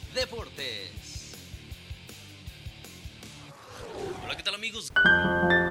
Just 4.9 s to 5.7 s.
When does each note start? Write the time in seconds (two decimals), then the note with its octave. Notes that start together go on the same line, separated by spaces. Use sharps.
4.96 F#6
5.05 F2 G6
5.24 F2
5.42 F3
5.50 A6